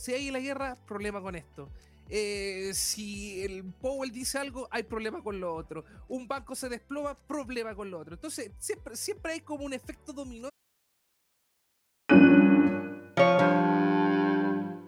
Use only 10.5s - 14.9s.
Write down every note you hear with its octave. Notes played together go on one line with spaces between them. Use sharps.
G2 F3 A#3 C#4 F#6 D#7
F3 C#5
G2 F3